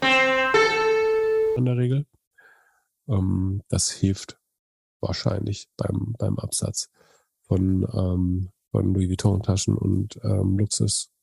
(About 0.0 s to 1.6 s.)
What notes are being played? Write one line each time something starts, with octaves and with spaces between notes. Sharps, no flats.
C4
A4